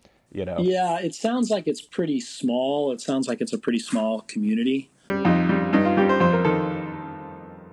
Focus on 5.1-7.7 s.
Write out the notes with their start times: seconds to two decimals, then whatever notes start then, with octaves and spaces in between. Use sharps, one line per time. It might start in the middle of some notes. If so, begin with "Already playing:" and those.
Already playing: G3
5.25 F2 D#4
5.49 G3
5.73 G2 D#4
5.85 F4
5.97 G3 G4
6.09 C5
6.20 F2 C5
6.33 A#4
6.45 D#3 A4